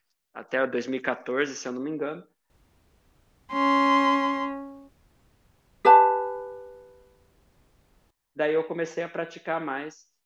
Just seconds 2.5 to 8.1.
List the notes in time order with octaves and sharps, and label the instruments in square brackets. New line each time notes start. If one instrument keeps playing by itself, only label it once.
[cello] C#4 [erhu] C6
[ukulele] G4 B4 G#5 A5